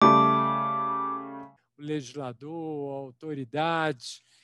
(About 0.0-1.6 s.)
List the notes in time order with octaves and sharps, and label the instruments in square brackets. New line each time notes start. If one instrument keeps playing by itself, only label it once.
[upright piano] C#3 G3 A3 [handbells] D6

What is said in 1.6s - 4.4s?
o legislador, a autoridade,